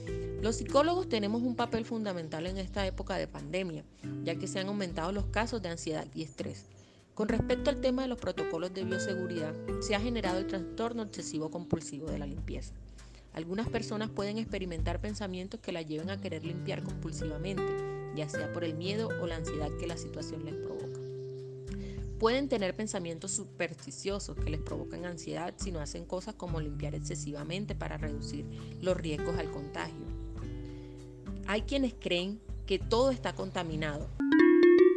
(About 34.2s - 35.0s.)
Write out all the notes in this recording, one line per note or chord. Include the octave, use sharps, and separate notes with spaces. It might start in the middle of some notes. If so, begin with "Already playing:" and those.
Already playing: C#4
D#4
F4
F4
F#4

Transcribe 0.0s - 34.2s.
Los psicólogos tenemos un papel fundamental en esta época de pandemia, ya que se han aumentado los casos de ansiedad y estrés. Con respecto al tema de los protocolos de bioseguridad, se ha generado el trastorno obsesivo compulsivo de la limpieza. Algunas personas pueden experimentar pensamientos que la lleven a querer limpiar compulsivamente, ya sea por el miedo o la ansiedad que la situación les provoca. Pueden tener pensamientos supersticiosos que les provocan ansiedad si no hacen cosas como limpiar excesivamente para reducir los riesgos al contagio hay quienes creen que todo está contaminado